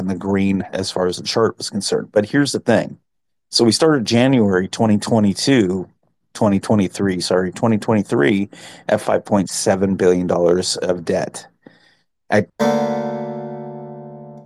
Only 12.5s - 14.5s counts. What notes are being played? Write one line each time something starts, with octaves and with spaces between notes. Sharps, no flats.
D2 D3 A#3 B3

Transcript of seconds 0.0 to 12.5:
in the green as far as the chart was concerned. But here's the thing. So we started January 2022, 2023, sorry, 2023 at 5.7 billion dollars of debt. At